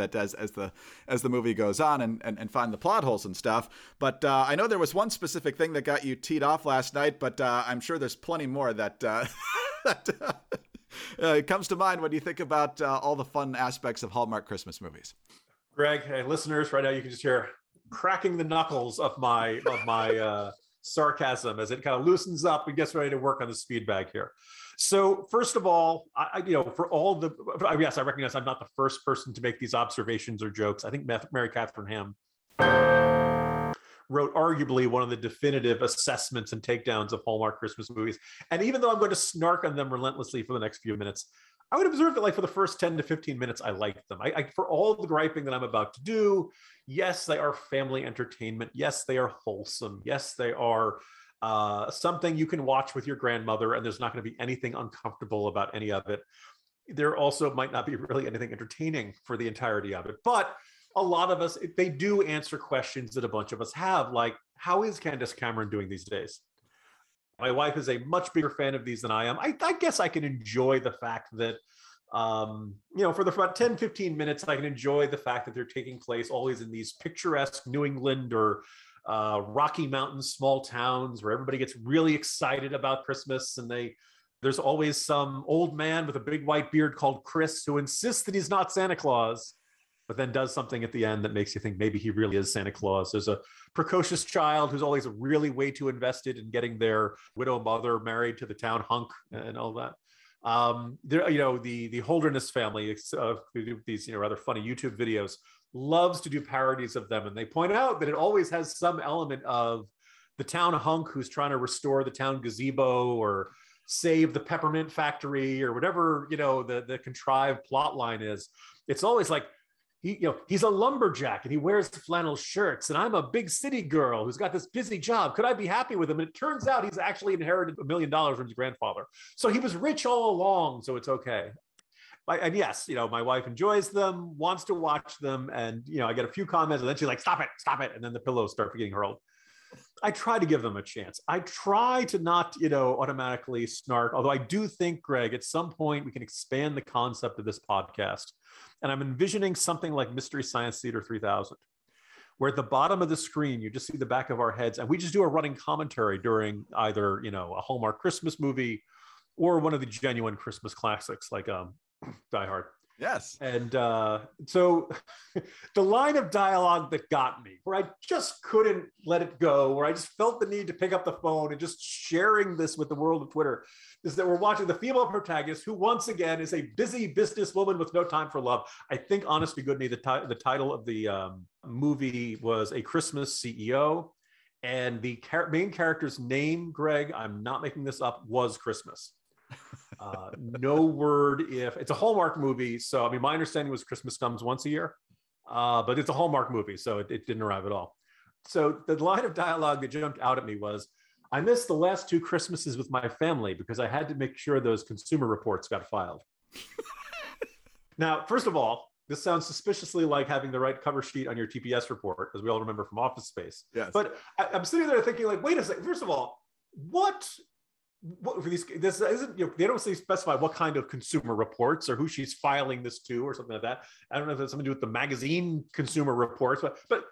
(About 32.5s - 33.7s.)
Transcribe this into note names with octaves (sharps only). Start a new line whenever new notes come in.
D#1 C5 G6